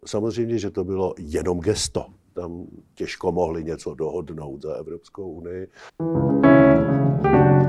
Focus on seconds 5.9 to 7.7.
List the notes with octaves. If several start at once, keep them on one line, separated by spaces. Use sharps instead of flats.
E3
C#2
C#3
E1 C#4 E4
D2
E1
C#3
E1
D2
G4
F#1 D4 F#4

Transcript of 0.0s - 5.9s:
Samozřejmě, že to bylo jenom gesto. Tam těžko mohli něco dohodnout za Evropskou unii.